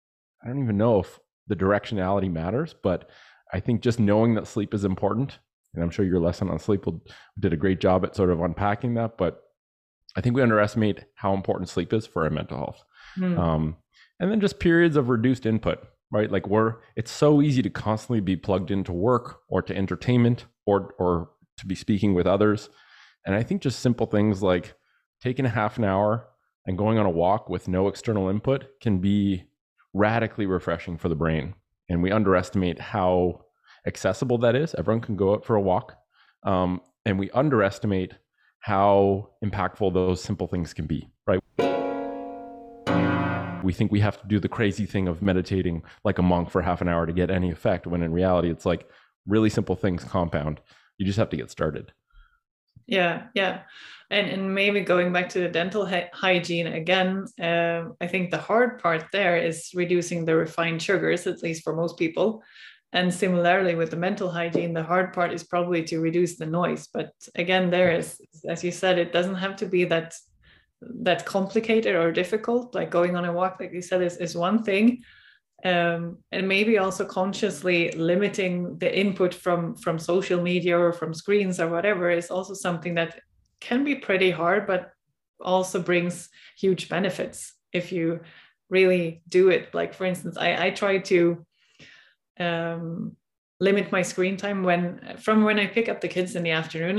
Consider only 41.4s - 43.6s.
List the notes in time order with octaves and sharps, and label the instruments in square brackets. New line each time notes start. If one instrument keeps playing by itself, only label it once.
[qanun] A#3 C#4 E5 [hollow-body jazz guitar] A#4 B4
[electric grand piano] G2 B2 [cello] F3 [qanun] C#4 B5 C#6